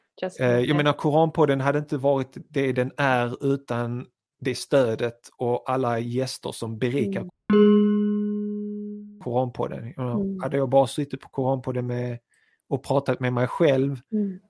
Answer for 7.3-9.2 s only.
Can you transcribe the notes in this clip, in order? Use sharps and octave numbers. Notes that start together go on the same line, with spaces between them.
G#3 G#4